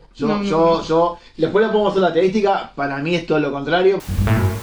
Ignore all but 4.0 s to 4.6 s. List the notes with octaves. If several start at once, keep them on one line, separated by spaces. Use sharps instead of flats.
F#2
G2
A2
F#2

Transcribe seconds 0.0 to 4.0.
Yo, No, no, yo, no. yo, después le podemos hacer la estadística. Para mí es todo lo contrario.